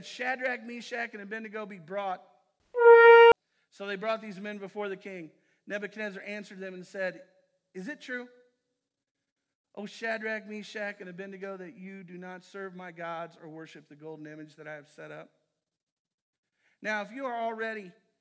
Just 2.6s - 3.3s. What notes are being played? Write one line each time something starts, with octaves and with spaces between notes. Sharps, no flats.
A#4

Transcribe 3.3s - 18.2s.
So they brought these men before the king. Nebuchadnezzar answered them and said, Is it true? O Shadrach, Meshach, and Abednego, that you do not serve my gods or worship the golden image that I have set up. Now, if you are already,